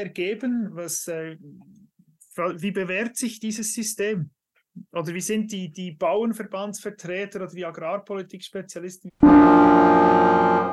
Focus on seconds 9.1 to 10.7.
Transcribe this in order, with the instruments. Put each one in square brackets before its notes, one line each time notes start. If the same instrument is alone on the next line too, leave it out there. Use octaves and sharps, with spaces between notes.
[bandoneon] F#2 A#2 F3 [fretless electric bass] D4